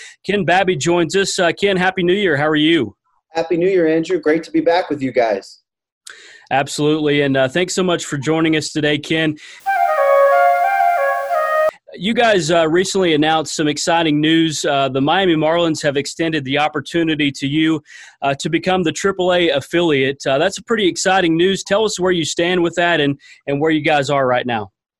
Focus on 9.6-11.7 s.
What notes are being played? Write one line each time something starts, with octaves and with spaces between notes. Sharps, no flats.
G5
F5
D#5
C#5
F5
G5
F5
C#5
F5
D#5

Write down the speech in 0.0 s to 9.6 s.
Ken Babby joins us. Uh, Ken, Happy New Year. How are you? Happy New Year, Andrew. Great to be back with you guys. Absolutely. And uh, thanks so much for joining us today, Ken.